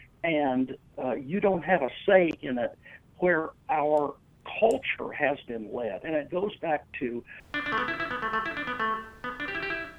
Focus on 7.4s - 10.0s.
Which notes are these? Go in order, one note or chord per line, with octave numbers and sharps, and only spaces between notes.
D4
D4
A3
B3
E4
E4
B3
A3
A3
E4
D4
B3
A3
B3
D4
G4
E4
G4
E4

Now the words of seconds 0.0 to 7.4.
and uh, you don't have a say in it, where our culture has been led, and it goes back to